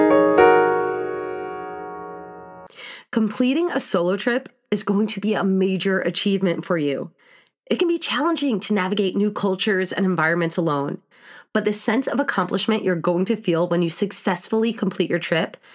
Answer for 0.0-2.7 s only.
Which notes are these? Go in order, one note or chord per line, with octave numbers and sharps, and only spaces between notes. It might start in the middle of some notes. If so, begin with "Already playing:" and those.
Already playing: D#4 G#4 A#4
G#4 C#5
F#4 A#4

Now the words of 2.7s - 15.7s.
Completing a solo trip is going to be a major achievement for you. It can be challenging to navigate new cultures and environments alone, but the sense of accomplishment you're going to feel when you successfully complete your trip